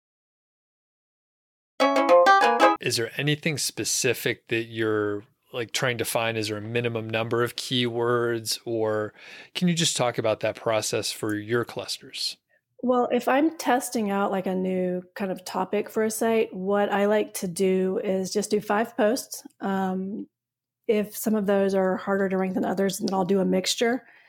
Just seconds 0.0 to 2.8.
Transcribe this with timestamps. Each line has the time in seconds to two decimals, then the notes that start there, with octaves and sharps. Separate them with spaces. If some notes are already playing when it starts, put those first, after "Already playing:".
1.80 C#4 E5
1.96 C#4 E4
2.09 F3
2.26 G4
2.41 A#3 B4 G#5
2.60 E4 G#4 C5 E5